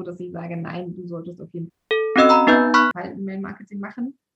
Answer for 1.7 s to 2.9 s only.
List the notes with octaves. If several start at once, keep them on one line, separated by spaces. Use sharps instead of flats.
A4
C4 C#4 F#4 D#5 E6
A#5 B5 E6
B3 D#4 B4 E5 G6
B5 C#6 F6 F#6 B6